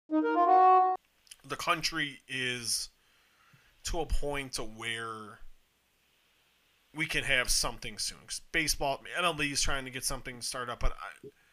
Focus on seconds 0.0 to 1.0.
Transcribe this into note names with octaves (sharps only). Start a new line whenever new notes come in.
D#4
A#4
F4
F#4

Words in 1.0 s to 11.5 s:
the country is to a point to where we can have something soon. 'Cause baseball, MLB is trying to get something started up, but I,